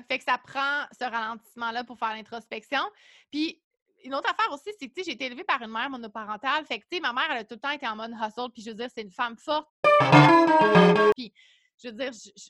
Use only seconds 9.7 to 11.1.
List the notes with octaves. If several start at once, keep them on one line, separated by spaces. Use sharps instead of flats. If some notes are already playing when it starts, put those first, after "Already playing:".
D5
C3
C#3
E4
D#4
G#3
F3
G#3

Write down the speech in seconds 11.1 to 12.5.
Puis, je veux dire, je,